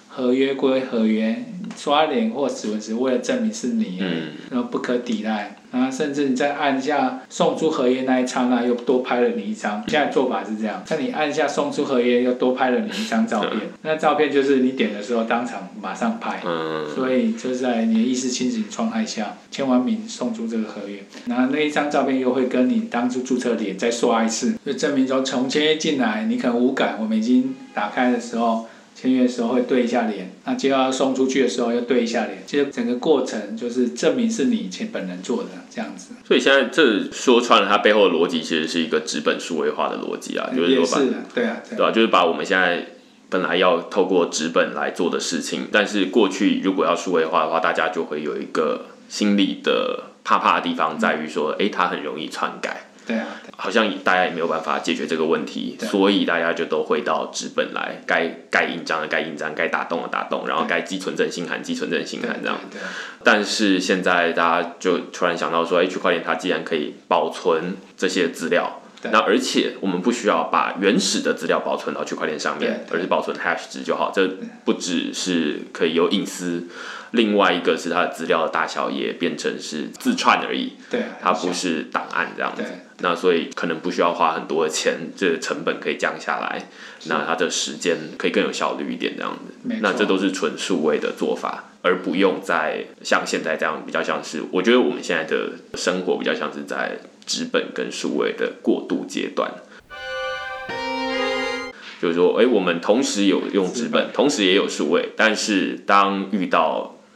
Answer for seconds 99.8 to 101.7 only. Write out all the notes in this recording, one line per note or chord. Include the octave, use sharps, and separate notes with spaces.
C5 D5 G5 F#6
C4 A#4 B4
G#4 B4 C6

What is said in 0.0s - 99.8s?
合约归合约，刷脸或指纹只是为了证明是你，嗯然后不可抵赖。然后甚至你在按下送出合约那一刹那，又多拍了你一张。现在做法是这样，在你按下送出合约，又多拍了你一张照片。那照片就是你点的时候当场马上拍。嗯，所以就是在你的意识清醒状态下签完名送出这个合约，然后那一张照片又会跟你当初注册脸再刷一次，就证明说从签约进来你可能无感，我们已经打开的时候签约的时候会对一下脸，那接到要送出去的时候要对一下脸，其实整个过程就是证明是你前本人做的这样子。所以现在这说穿了，它背后的逻辑其实是一个纸本数位化的逻辑啊，就是说把对啊，对吧、就是把我们现在本来要透过纸本来做的事情，但是过去如果要数位化的话，大家就会有一个心理的怕怕的地方，在于说，诶，它很容易篡改。对啊，好像大家也没有办法解决这个问题，所以大家就都会到纸本来，该盖印章的盖印章，该打洞的打洞，然后该寄存证信函寄存证信对函这样。但是现在大家就突然想到说，哎，区块链它既然可以保存这些资料，对那而且我们不需要把原始的资料保存到区块链上面，而是保存 hash 值就好。这不只是可以有隐私，另外一个是它的资料的大小也变成是自串而已，对啊，它不是档案这样子。那所以可能不需要花很多的钱，这个成本可以降下来，那它的时间可以更有效率一点这样子。那这都是纯数位的做法，而不用再像现在这样比较像是，我觉得我们现在的生活比较像是在纸本跟数位的过渡阶段。